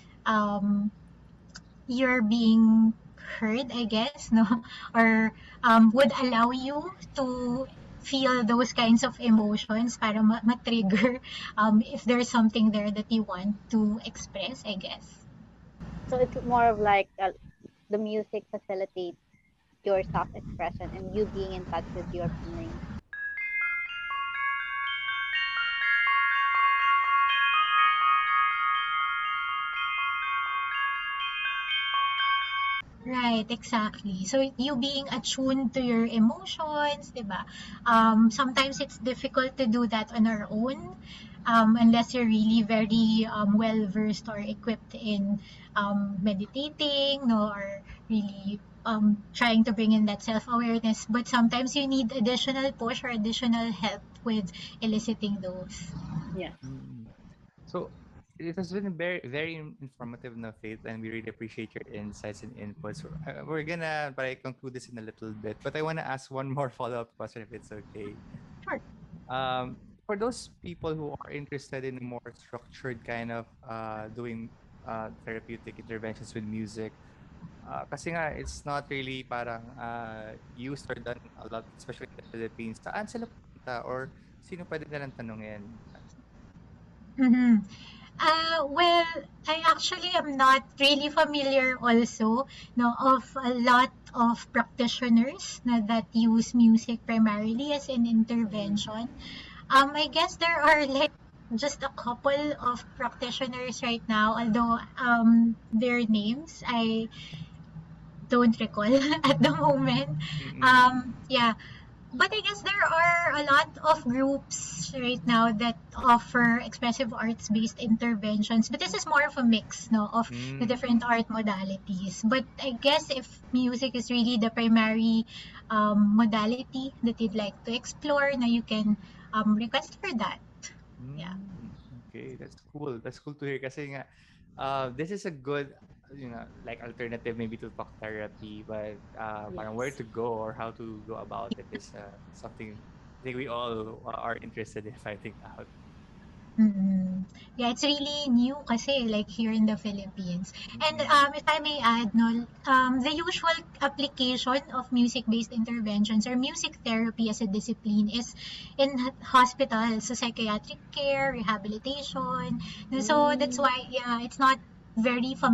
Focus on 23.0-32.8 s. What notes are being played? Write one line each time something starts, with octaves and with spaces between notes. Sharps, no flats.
G#6
C7 D#7
F6
C7 F7
C#6
G#6 C#7
G6
C#7 G7
G6
A#6 F7
F6
G#6 C7
C#6
G6 C7 F7
C#6
F6 A#6 F7
C#6
G#6 D#7 G7
D#6
A#6 C#7 G7
C#6
G#6 C7
F6
C7 G7
F6
A#6 F7
C#6
F6 C7 D#7 G7
C#6
G6 C#7
C#6
G#6 C7 F7
G#6
D#7 G7
G6
C#7 G7
C#6
G6 C#7 G7
G6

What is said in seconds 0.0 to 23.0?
um, you're being heard, I guess, no? Or um, would allow you to feel those kinds of emotions para ma- ma-trigger um, if there's something there that you want to express, I guess. So it's more of like uh, the music facilitates your self-expression and you being in touch with your feelings.